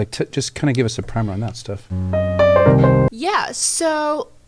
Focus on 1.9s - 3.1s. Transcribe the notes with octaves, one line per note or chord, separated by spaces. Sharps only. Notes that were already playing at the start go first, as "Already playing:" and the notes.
Already playing: F#2
D#5
D5
C5
C2 C3 D#3 A#4
C5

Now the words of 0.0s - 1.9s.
Like, t- just kind of give us a primer on that stuff.